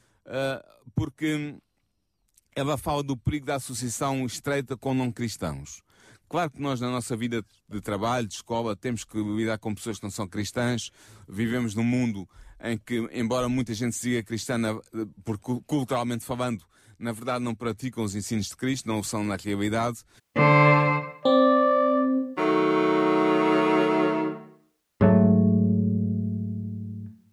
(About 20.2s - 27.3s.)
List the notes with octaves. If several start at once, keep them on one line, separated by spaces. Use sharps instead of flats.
D3 C5
C4 D5
D#3 F#3 A3
G#2 F#3 A3